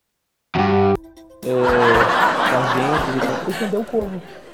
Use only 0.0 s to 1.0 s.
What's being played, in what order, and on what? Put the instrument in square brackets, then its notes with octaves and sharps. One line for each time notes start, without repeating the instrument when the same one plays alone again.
[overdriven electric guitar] E2 G2 [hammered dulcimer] F#4 G4